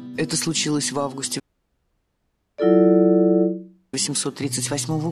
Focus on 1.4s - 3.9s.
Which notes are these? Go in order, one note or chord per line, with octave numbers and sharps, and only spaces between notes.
F#3 E4 F4 A4 D5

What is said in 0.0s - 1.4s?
Это случилось в августе